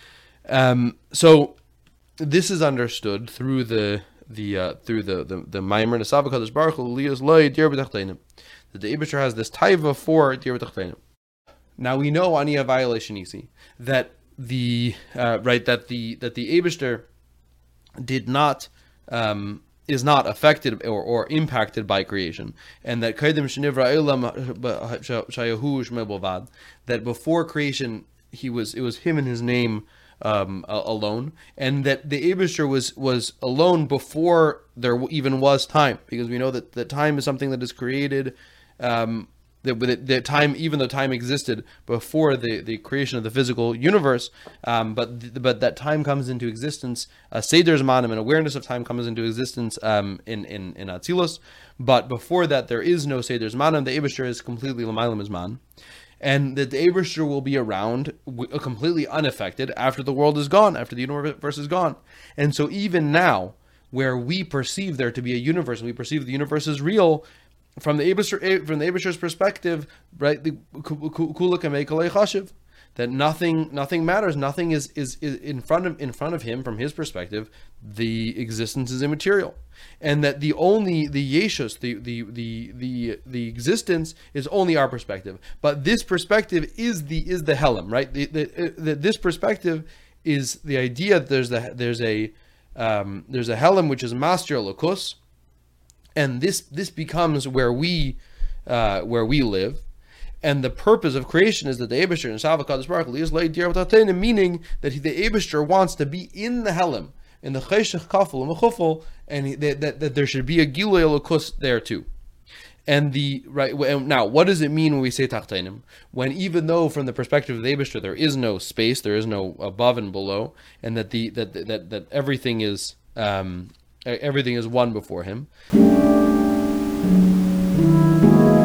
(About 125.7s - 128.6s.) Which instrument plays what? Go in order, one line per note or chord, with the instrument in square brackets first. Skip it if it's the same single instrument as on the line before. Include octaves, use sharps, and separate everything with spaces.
[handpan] G3 A3 C#4 D4 G4
F#3
D#3 E4
G#3 A#3 B3 E4 F#4 G#4